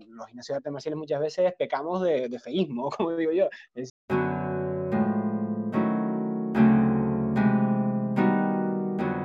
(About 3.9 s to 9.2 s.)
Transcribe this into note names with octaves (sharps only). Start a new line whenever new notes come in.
F#2 D3 F#3 B3
A2 F3 G#3
D#3 F#3 A3 C#4 E4
D2 C#3 F#3 A3 C4
C3 E3 G#3
D#3 G3 B3 D#4 F#4
F2 D3 F#3 B3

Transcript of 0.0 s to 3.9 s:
Los gimnasios de artes marciales muchas veces pecamos de, de feísmo, como digo yo, es